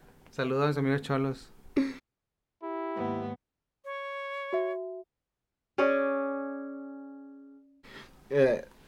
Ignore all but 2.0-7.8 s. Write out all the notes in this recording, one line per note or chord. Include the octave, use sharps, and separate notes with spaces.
E4 G4
D#2 G#2 B3
C#5
F#4 E5
C#4 G#4 C#5 D5